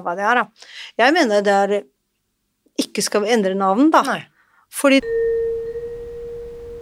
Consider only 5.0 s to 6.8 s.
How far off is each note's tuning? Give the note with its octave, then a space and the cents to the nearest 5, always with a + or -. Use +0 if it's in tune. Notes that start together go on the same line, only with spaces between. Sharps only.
A#4 -30
A#4 +20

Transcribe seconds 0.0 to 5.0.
hva det er, da. Jeg mener det er ikke skal endre navn, da. Nei. Fordi